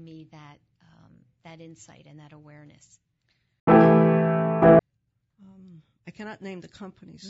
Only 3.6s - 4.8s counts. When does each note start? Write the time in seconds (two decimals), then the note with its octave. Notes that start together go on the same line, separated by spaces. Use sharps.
3.67 E3 A3 E4 G4
4.62 E3 A3 E4 G4